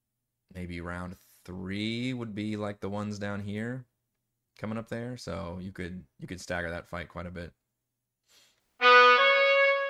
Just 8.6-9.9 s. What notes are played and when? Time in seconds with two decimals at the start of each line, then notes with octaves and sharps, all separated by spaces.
8.81 B3
9.18 C#5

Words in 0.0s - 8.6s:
maybe round three would be like the ones down here coming up there. So you could you could stagger that fight quite a bit.